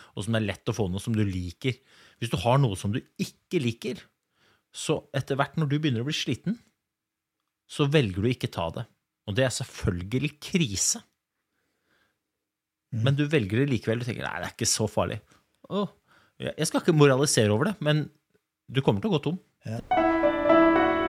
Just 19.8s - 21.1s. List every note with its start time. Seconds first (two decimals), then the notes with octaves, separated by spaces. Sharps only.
19.91 F#5
19.97 E4 E5
20.23 D4 D5
20.45 D5
20.49 E4 E5
20.76 F#4 F#5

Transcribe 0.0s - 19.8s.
og som det er lett å få noe som du liker. Hvis du har noe som du ikke liker, så etter hvert når du begynner å bli sliten, så velger du ikke ta det. Og det er selvfølgelig krise. Men du velger det likevel. Du tenker nei, det er ikke så farlig. Åh, jeg skal ikke moralisere over det, men du kommer til å gå tom. Ja.